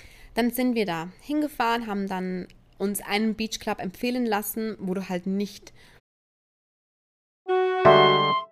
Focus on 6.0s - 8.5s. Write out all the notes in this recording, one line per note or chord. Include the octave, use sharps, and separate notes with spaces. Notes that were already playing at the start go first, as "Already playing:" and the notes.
F#4
D3 G3 G#3 E5 C6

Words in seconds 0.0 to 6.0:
Dann sind wir da hingefahren, haben dann uns einen Beachclub empfehlen lassen, wo du halt nicht,